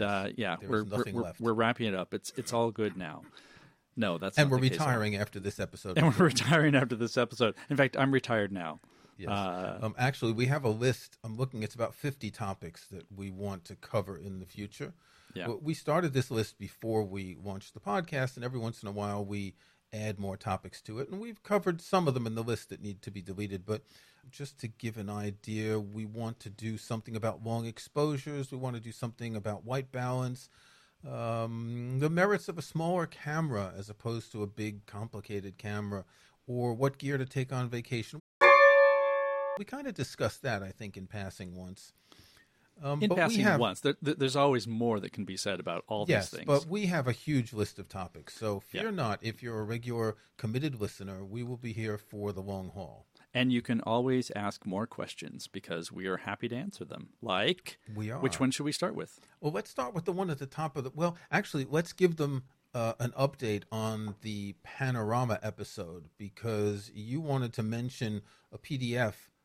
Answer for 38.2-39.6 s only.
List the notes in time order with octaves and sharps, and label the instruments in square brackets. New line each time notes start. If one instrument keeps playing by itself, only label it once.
[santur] C#5 A5 C6 D6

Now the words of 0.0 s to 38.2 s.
uh, yeah, we're, we're, we're, we're, wrapping it up. It's, it's all good now. No, that's and we're retiring after this episode. And we're retiring after this episode. In fact, I'm retired now. Yes. Uh, um, actually, we have a list. I'm looking. It's about 50 topics that we want to cover in the future. Yeah. We started this list before we launched the podcast, and every once in a while we add more topics to it. And we've covered some of them in the list that need to be deleted. But just to give an idea, we want to do something about long exposures. We want to do something about white balance. Um, the merits of a smaller camera as opposed to a big, complicated camera, or what gear to take on vacation.